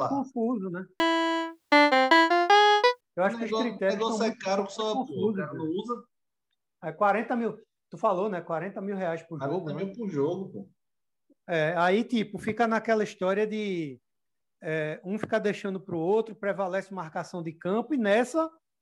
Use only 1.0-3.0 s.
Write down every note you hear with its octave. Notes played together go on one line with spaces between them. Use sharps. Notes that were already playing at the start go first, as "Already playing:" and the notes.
Already playing: E4
D4
C4
E4
F4
G#4
B4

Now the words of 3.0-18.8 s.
Eu acho o que negócio, os critérios. O negócio é caro que só o cara não usa. É 40 mil. Tu falou, né? 40 mil reais por 40 jogo. 40 mil né? por jogo, pô. É, aí, tipo, fica naquela história de é, um ficar deixando para o outro, prevalece marcação de campo, e nessa